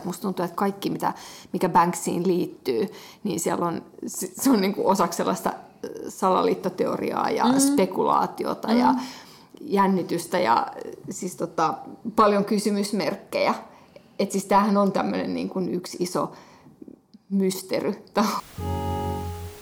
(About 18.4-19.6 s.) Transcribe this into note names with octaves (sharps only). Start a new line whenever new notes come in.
F#1 F2 F#3 G#4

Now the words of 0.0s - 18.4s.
Et musta tuntuu, että kaikki, mitä, mikä Banksiin liittyy, niin siellä on, se on niin kuin osaksi sellaista salaliittoteoriaa ja mm. spekulaatiota mm. ja jännitystä ja siis tota, paljon kysymysmerkkejä. Että siis tämähän on tämmöinen niin kuin yksi iso mystery, tai